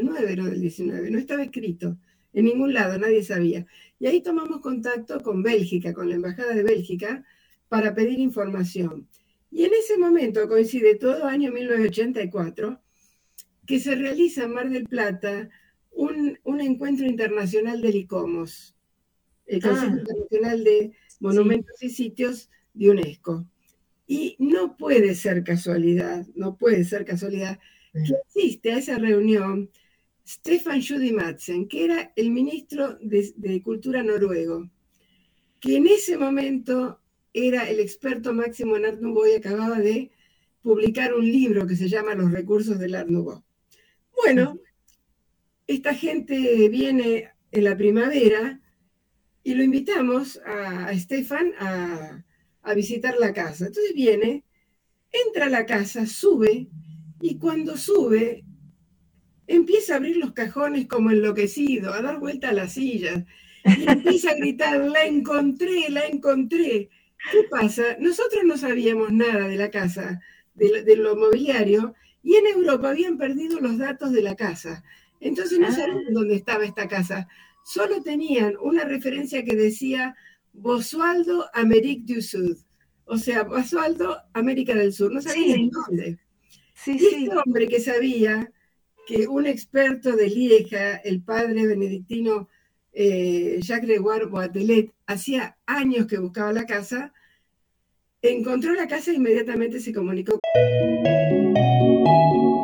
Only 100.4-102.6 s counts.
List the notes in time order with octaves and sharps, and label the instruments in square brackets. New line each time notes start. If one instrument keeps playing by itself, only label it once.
[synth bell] E5
[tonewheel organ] A#2 [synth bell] B4 D#5
[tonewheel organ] A#3 E4
[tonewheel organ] D#3 [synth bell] C#5 E5
[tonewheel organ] G#3 C#4 F#4
[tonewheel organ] B2 [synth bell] D#5 F#5
[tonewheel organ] A#3 C#4 F#4
[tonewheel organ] D#3 [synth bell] E5 G#5
[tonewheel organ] A#3 C#4 F#4